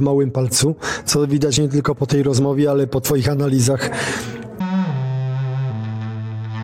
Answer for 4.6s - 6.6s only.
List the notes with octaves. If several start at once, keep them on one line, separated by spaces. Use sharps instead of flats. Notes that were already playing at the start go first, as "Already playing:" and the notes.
Already playing: F#3
C3
A2